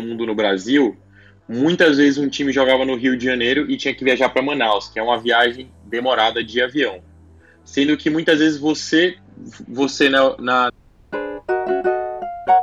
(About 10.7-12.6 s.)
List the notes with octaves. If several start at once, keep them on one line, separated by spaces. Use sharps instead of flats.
D4 G#4 B4 C5
F#4 A#4 D#5
C#4 F#4 E5
F#4 A4 D#5
F5
A#4 C#5 F#5 A#5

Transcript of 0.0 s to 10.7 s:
Mundo no Brasil, muitas vezes um time jogava no Rio de Janeiro e tinha que viajar para Manaus, que é uma viagem demorada de avião. Sendo que muitas vezes você, você na, na,